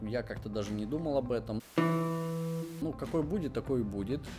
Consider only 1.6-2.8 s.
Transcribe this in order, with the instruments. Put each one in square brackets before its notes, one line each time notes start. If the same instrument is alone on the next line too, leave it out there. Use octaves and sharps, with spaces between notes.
[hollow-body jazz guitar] E3